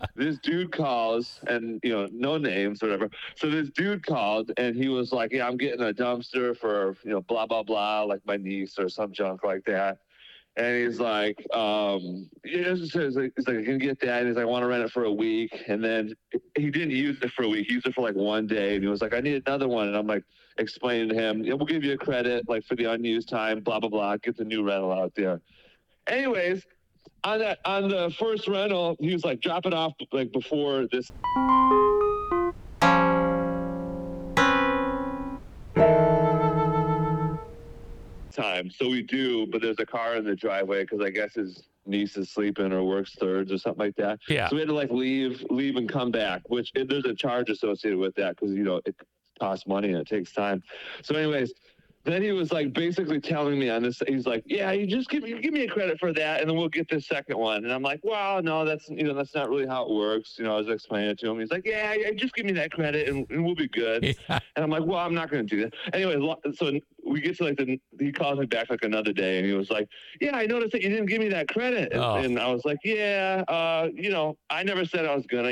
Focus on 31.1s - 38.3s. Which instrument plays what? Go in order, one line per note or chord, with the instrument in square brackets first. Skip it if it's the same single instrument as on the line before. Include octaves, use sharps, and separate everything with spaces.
[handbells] B5
C4
C6
G#4
D#6
F4
[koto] F3 G3 C#4
C4 C#4 B4
[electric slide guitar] D#3 E3 [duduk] A4 [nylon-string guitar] A#4 D#5 E5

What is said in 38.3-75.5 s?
time. So we do, but there's a car in the driveway because I guess his niece is sleeping or works thirds or something like that. Yeah. So we had to like leave, leave and come back, which it, there's a charge associated with that because you know it costs money and it takes time. So, anyways, then he was like basically telling me on this. He's like, "Yeah, you just give me give me a credit for that, and then we'll get this second one." And I'm like, "Well, no, that's you know that's not really how it works." You know, I was explaining it to him. He's like, "Yeah, yeah just give me that credit, and, and we'll be good." Yeah. And I'm like, "Well, I'm not going to do that." Anyway, so we get to like the he calls me back like another day, and he was like, "Yeah, I noticed that you didn't give me that credit," and, Oh. and I was like, "Yeah, uh, you know, I never said I was gonna.